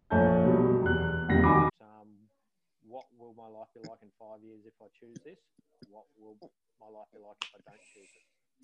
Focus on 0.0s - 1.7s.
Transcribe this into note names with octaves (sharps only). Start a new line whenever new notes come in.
A#1 A3 C#5 G#5 A5 G6
B2 F#3 G3
E2 F#6
E1 F2 D#3 G3 A#6
D#4 F#4 G#5 B5 D6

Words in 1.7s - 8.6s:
Um, what will my life be like in five years if I choose this? What will my life be like if I don't choose it?